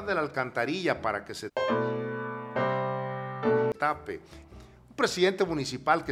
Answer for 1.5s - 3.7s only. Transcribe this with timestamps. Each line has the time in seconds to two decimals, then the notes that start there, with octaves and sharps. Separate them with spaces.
1.57 C5
1.68 B2 A3 E4 D5
2.56 C3 G3 C4 C5
3.43 B2 A3 D4 A4